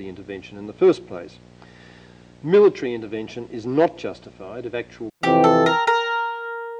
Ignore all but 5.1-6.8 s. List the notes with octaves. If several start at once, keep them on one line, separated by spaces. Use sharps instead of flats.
F2 C3 E3 G4
A4
A#4
A#4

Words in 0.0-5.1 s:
the intervention in the first place. Military intervention is not justified if actual